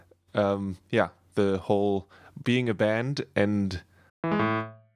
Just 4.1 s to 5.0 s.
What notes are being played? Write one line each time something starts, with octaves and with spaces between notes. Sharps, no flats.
E3
G#3
A2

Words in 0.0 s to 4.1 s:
um, yeah, the whole being a band and